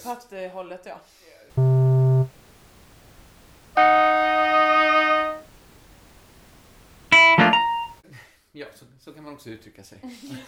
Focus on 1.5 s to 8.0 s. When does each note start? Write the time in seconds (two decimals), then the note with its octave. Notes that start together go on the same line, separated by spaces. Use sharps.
1.57 C3
3.77 D#4 D#5 F#5
7.12 E4
7.38 F3 A3 A#3 D4 F4
7.53 A#5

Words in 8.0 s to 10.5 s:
Ja, så, så kan man också uttrycka sig.